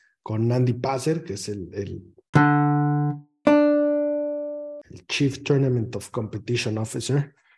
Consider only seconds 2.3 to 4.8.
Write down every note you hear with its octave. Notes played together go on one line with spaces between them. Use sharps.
D3
D4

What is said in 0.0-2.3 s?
con Andy Passer, que es el, el,